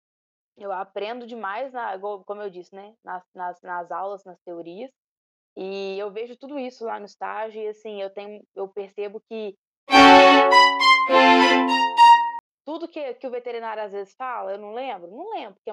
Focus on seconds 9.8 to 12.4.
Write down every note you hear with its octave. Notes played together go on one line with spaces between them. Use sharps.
C#4 F#4 A4 G5
B5
C6
C4 F4 A4
B5
A#5
A#5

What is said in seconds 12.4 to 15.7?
tudo que, que o veterinário às vezes fala, eu não lembro, não lembro, porque é